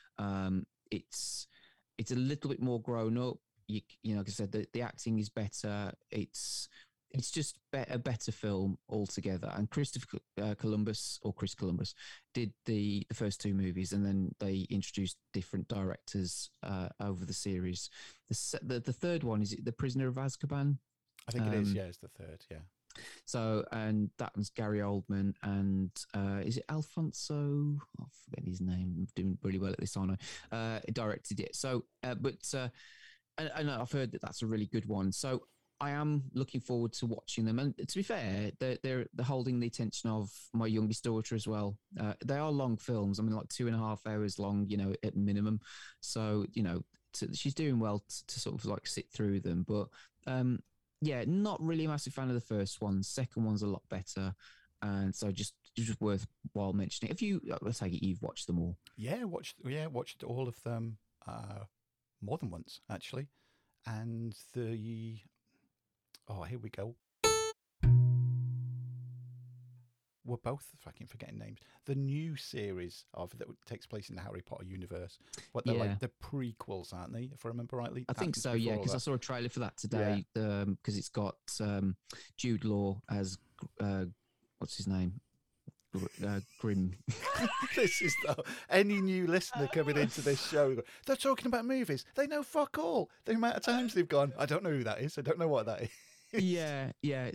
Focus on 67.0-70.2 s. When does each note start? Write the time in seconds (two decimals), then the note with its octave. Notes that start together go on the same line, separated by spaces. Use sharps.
67.24 A4
67.83 B2 D#4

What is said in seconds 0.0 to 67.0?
um it's it's a little bit more grown up you, you know like i said the, the acting is better it's it's just be- a better film altogether and christopher uh, columbus or chris columbus did the the first two movies and then they introduced different directors uh, over the series the, the the third one is it the prisoner of azkaban I think it is. um, Yeah, it's the third. Yeah. so and that was gary oldman and uh is it alfonso i forget his name i'm doing really well at this aren't i uh directed it so uh, but uh and, and i've heard that that's a really good one so I am looking forward to watching them, and to be fair, they're they're, they're holding the attention of my youngest daughter as well. Uh, they are long films. I mean, like two and a half hours long, you know, at minimum. So you know, to, she's doing well to, to sort of like sit through them. But um, yeah, not really a massive fan of the first one. Second one's a lot better, and so just just worthwhile mentioning. If you, I take it you've watched them all. Yeah, watched yeah, watched all of them uh more than once actually. And the oh, here we go.